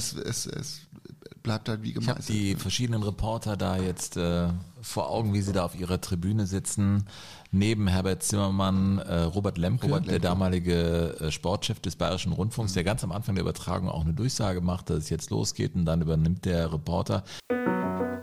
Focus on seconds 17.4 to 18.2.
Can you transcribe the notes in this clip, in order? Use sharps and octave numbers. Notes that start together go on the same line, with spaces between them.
B3
F#3
F#2
B3